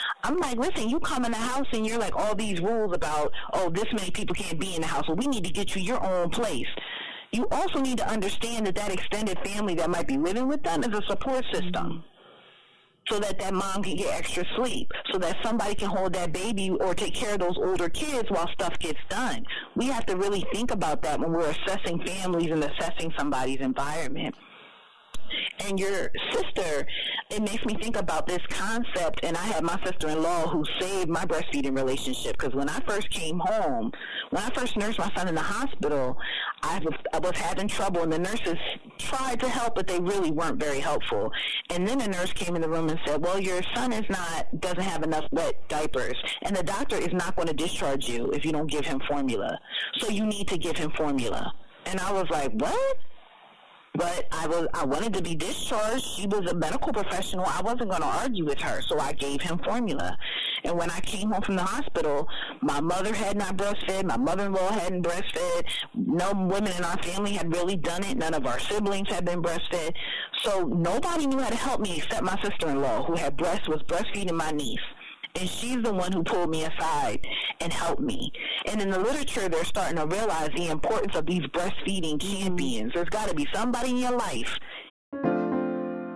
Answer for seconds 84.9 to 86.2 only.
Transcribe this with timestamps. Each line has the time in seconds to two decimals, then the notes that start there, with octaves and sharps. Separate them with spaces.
85.13 C#4
85.23 F3 A3 C4 D4 F4
85.52 C4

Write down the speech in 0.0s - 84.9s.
I'm like, listen, you come in the house and you're like all these rules about, oh, this many people can't be in the house. Well, we need to get you your own place. You also need to understand that that extended family that might be living with them is a support system so that that mom can get extra sleep, so that somebody can hold that baby or take care of those older kids while stuff gets done. We have to really think about that when we're assessing families and assessing somebody's environment and your sister, it makes me think about this concept. And I had my sister in law who saved my breastfeeding relationship because when I first came home, when I first nursed my son in the hospital, I was, I was having trouble, and the nurses tried to help, but they really weren't very helpful. And then a nurse came in the room and said, "Well, your son is not doesn't have enough wet diapers, and the doctor is not going to discharge you if you don't give him formula. So you need to give him formula." And I was like, "What?" But I was I wanted to be discharged. She was a medical professional. I wasn't going to argue with her, so I gave him formula. And when I came home from the hospital, my mother had not breastfed. My mother-in-law hadn't breastfed. No women in our family had really done it. None of our siblings had been breastfed. So nobody knew how to help me except my sister-in-law, who had breast was breastfeeding my niece and she's the one who pulled me aside and helped me. And in the literature, they're starting to realize the importance of these breastfeeding champions. There's got to be somebody in your life